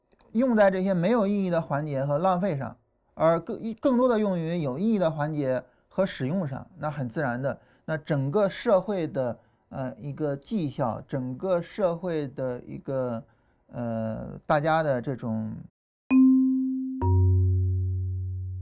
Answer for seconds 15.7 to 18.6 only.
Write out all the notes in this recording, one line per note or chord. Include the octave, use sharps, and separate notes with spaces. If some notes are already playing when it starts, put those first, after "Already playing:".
C4
F#2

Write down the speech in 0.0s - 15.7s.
用在这些没有意义的环节和浪费上，而更更多的用于有意义的环节和使用上，那很自然的，那整个社会的。呃，一个绩效，整个社会的一个呃，大家的这种